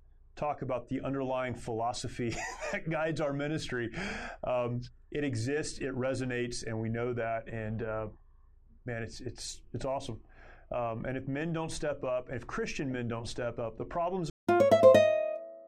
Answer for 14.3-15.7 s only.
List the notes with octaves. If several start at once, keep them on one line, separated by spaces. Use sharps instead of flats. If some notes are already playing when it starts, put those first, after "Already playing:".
F4
C#5
E5
C5
D#5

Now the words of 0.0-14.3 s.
talk about the underlying philosophy that guides our ministry. Um, it exists, it resonates, and we know that. And uh, man, it's it's it's awesome. Um, and if men don't step up, if Christian men don't step up, the problems